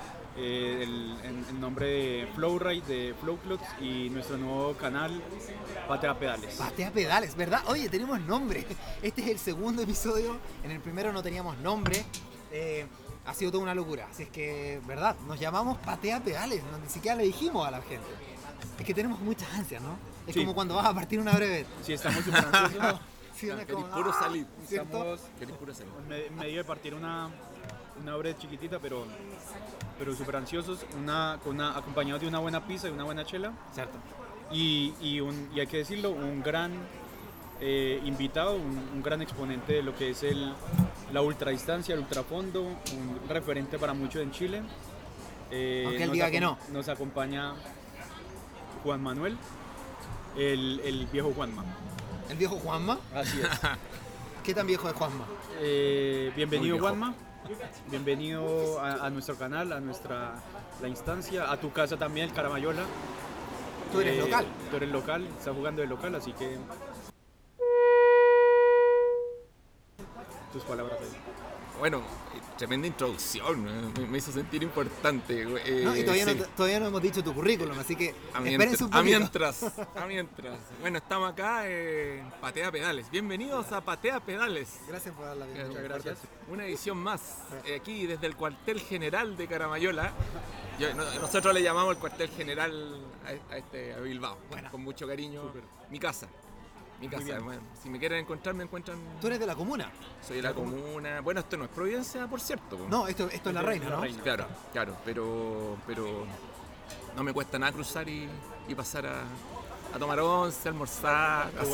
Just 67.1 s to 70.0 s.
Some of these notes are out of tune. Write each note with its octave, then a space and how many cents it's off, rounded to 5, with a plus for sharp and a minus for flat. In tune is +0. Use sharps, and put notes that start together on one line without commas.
B4 -35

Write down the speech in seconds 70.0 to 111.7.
tus palabras. ahí. Bueno, eh, tremenda introducción, eh, me, me hizo sentir importante. eh, No, y todavía, sí. no, todavía no hemos dicho tu currículum, así que A, espérense un mientras, a mientras, a mientras. Bueno, estamos acá en Patea Pedales. Bienvenidos a Patea Pedales. Gracias por dar la bienvenida. Muchas gracias. Una edición más, eh, aquí desde el cuartel general de Caramayola. Yo- no- nosotros le llamamos el cuartel general a, a este, a Bilbao, Buena. con mucho cariño. Mi casa. Mi casa. Bueno, si me quieren encontrar, me encuentran. Tú eres de la comuna. Soy de la comuna. Bueno, esto no es Providencia, por cierto. No, esto, esto es la reina, la ¿no? reina. Claro, claro, pero, pero no me cuesta nada cruzar y, y pasar a, a tomar once, a almorzar, a bueno.